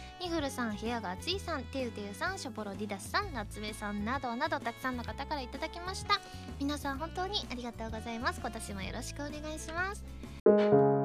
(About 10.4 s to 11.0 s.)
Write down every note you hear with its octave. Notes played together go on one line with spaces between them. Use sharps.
G#3
C#3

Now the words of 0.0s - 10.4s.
ニフルさん部屋が暑いさんてゆてゆさんしょぼろディダスさん夏目さんなどなどたくさんの方からいただきました。皆さん本当にありがとうございます。今年もよろしくお願いします。